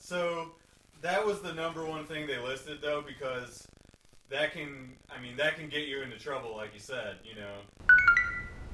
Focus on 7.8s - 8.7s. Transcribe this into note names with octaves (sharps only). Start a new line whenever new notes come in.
F#6
C#7
F6
B6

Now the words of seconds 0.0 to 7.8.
So that was the number one thing they listed though because that can I mean that can get you into trouble like you said you know